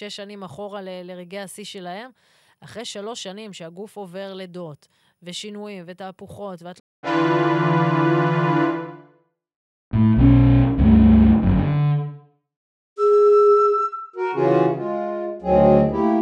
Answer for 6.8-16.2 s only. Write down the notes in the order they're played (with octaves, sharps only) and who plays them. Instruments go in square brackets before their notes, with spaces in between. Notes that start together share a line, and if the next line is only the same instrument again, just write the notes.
[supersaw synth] D3 E3 D4 F4 B4
[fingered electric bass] A2
B1 B2 D3 C#4
C#2 G2 G3 A3
G1 F#2
D3
[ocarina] G#4 [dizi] E6
[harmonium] F#4 A#4
C#3 E3 C#4 F4 F#4 G#4
G#3 F4
D2 D#3 F#3 C4 G#4
A3 A#3 E4 G4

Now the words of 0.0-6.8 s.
שש שנים אחורה ל- לרגעי השיא שלהם. אחרי שלוש שנים שהגוף עובר לידות ושינויים ותהפוכות, ואת